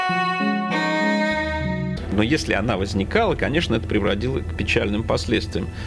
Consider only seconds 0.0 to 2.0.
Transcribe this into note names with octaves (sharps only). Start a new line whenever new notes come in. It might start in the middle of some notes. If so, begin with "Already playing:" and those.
Already playing: F#4
F3
G#3 C#4
F3 D#4
G#3 C#4
D#2
C#3 F#3